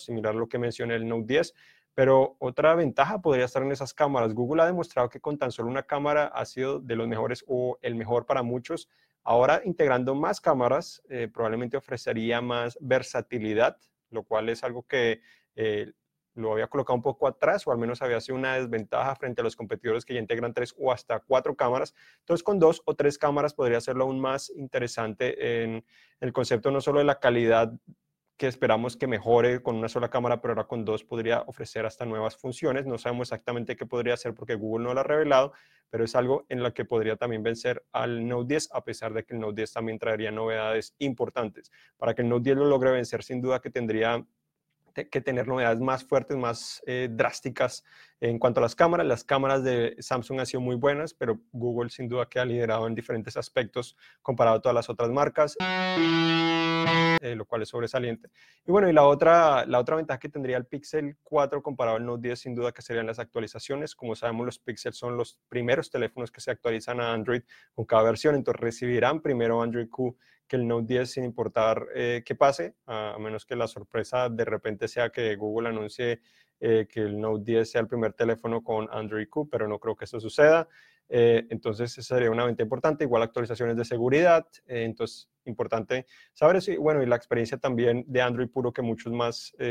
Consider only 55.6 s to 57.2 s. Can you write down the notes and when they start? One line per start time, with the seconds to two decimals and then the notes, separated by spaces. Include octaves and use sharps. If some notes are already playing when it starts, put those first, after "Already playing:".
Already playing: F#3
55.97 E3
56.87 E3